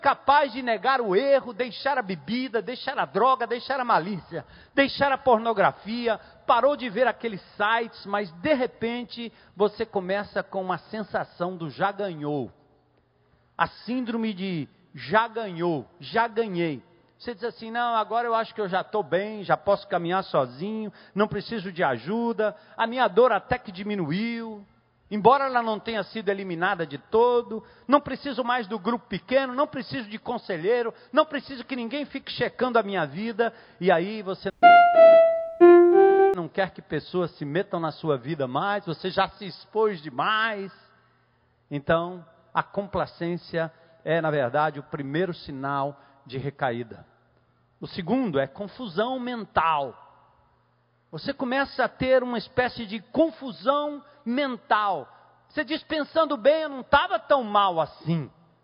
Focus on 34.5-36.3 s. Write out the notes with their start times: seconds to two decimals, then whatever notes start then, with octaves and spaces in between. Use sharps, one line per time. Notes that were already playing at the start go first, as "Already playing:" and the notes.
34.63 F5
34.95 E5
35.61 F4
35.93 G4